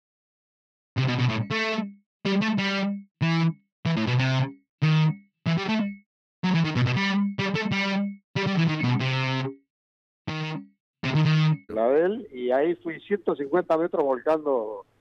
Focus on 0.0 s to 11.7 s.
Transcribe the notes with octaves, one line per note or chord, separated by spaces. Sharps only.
C3
B2
B2
A2
A3
G3
A3
G3
E3
E3
A2
B2
C3
D#3
E3
G3
A3
F#3
E3
D#3
B2
B2
G3
G3
A3
G3
G3
G3
E3
D#3
B2
C3
D#3
C3
D#3
D#3